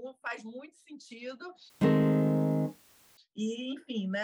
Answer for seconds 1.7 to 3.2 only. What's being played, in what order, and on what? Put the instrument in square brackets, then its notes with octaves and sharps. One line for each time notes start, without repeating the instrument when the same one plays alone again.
[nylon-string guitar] D#3 G#3 A3 C4 A#4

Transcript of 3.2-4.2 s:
E, enfim, né?